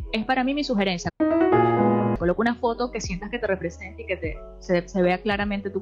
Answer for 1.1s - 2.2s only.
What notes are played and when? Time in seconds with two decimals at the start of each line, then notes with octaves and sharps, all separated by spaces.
1.20 D#4
1.31 E4
1.41 F#4
1.52 A#2 G#4
1.77 G#3 B3
2.00 A#2